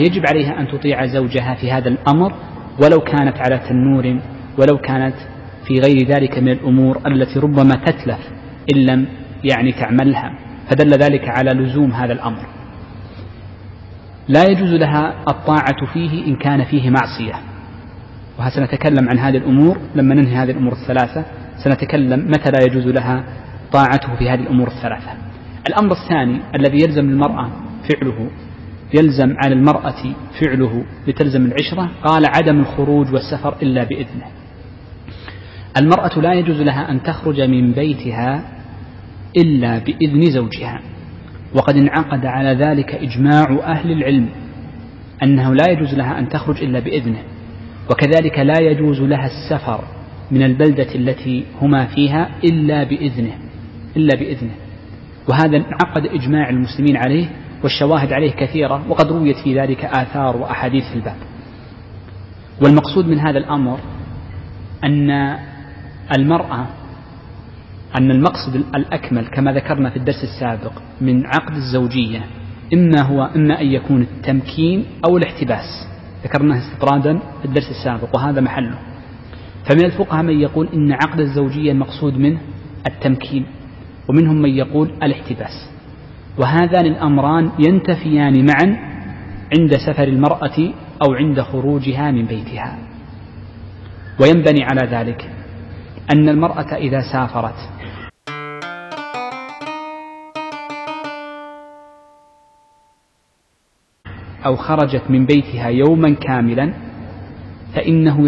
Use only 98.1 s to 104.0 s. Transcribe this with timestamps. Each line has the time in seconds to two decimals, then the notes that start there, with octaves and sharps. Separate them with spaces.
98.27 D3
98.62 F3
98.91 D#4
98.97 D4
99.14 B3
99.31 C4
99.49 D4
99.61 D4
99.66 D#4
100.35 D#4
100.52 D4
100.70 D4
100.87 D#4
101.04 D4